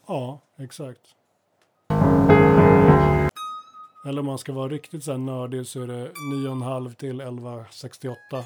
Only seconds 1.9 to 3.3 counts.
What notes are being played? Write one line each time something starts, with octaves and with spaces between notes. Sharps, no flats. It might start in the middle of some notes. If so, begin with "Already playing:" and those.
Already playing: G#1
F#2 C#3
G#1 G#4
F#2 C#3
D2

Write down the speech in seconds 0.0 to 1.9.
Ja, exakt.